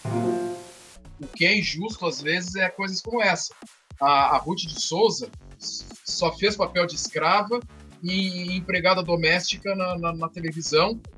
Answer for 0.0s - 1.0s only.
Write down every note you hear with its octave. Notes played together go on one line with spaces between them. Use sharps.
C3
A#2
F#3
F3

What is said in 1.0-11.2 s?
O que é injusto, às vezes, é coisas como essa. A, a Ruth de Souza só fez papel de escrava e empregada doméstica na, na, na televisão